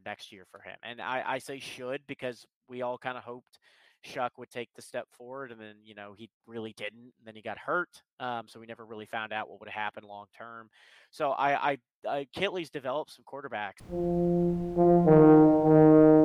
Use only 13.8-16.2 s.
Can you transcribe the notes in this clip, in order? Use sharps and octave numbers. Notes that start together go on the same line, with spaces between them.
F3
F3
D#3
D#3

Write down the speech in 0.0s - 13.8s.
next year for him. And I, I say should because we all kind of hoped Shough would take the step forward, and then you know he really didn't. And then he got hurt, um, so we never really found out what would happen long term. So I, I, I Kittley's developed some quarterbacks,